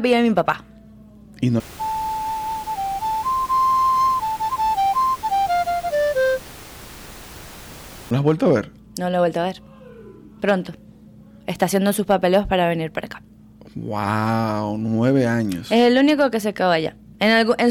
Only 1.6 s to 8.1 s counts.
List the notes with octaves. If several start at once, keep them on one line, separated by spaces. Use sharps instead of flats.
A5
A5
G5
A5
C6
C6
A5
A5
C6
A5
G5
C6
A5
G5
F5
F5
F5
D5
C5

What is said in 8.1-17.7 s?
la has vuelto a ver? No lo he vuelto a ver. Pronto. Está haciendo sus papeleos para venir para acá. Wow, nueve años. Es el único que se quedó allá. En, en